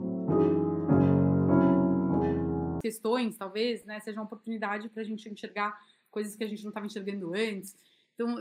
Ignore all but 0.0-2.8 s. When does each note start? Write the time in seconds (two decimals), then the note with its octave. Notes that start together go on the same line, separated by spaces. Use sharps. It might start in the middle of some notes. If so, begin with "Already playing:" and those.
Already playing: A2 F#3 C4
0.28 F#2 E3 G#3 D#4 G#4
0.88 F#1 F#2 C#3 F#3 C#4
1.48 C3 F#3 C#4 E4
2.09 E2 C3 E3 G#3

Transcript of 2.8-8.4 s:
questões, talvez, né, seja uma oportunidade para a gente enxergar coisas que a gente não estava enxergando antes. Então,